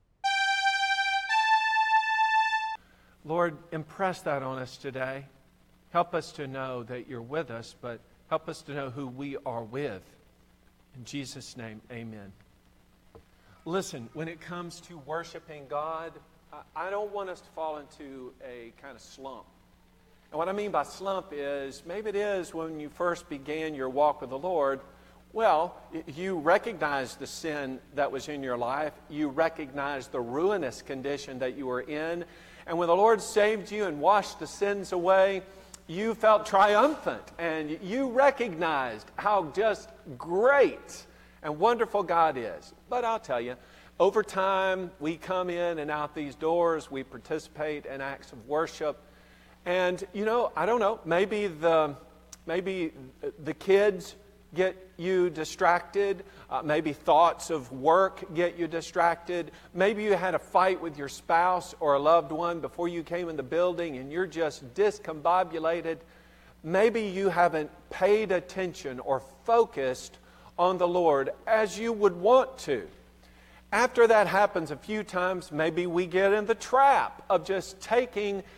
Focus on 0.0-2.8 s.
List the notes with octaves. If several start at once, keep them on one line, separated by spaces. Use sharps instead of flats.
G5
A5